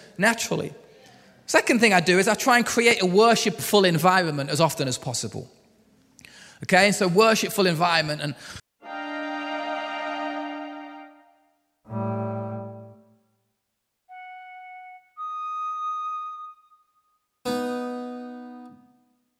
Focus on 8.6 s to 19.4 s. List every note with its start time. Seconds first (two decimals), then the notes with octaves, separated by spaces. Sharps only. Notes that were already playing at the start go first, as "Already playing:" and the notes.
8.84 D4 D#5 F5 G5 A#5
11.88 A2 G3
14.09 F#5
15.17 D#6
17.46 B3 D#4